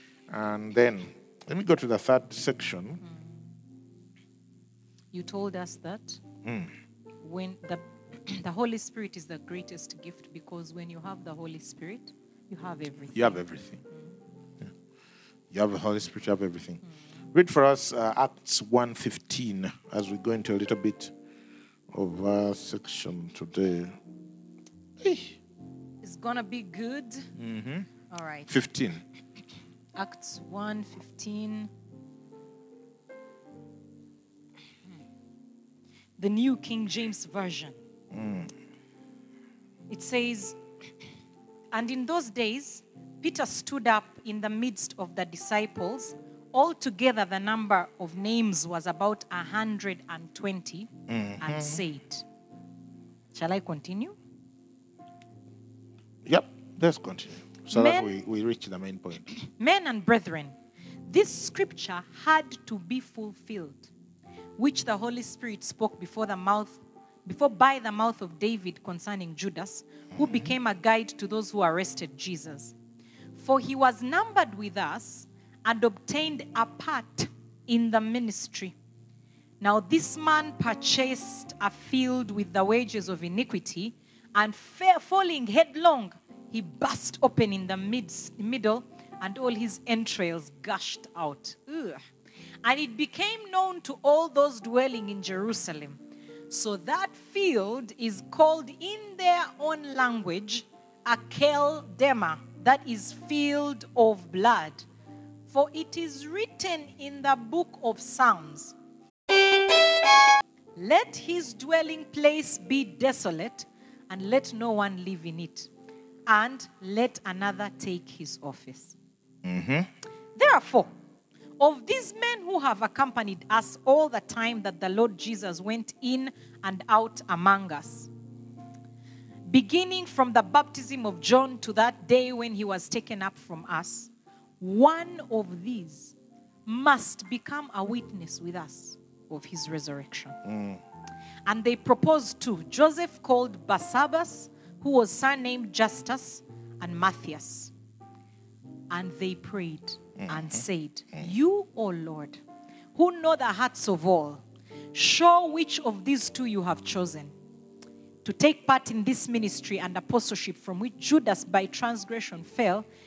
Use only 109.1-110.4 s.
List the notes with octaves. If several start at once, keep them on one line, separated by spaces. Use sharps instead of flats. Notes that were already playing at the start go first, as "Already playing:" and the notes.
G4
E5
G#5 C#6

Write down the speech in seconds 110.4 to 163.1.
Let his dwelling place be desolate, and let no one live in it, and let another take his office. Mm-hmm. Therefore, of these men who have accompanied us all the time that the Lord Jesus went in and out among us, beginning from the baptism of John to that day when he was taken up from us, one of these must become a witness with us of his resurrection. Mm. And they proposed two Joseph called Barsabbas, who was surnamed Justus, and Matthias. And they prayed Mm-hmm. and said, mm-hmm. You, O Lord, who know the hearts of all, show which of these two you have chosen, to take part in this ministry and apostleship from which Judas by transgression fell,